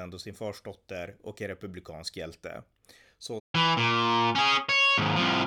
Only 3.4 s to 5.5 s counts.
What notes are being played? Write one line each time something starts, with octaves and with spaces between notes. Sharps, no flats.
E3
A#2
C#4 G#4
C#5
D#2 G#2
C2 F3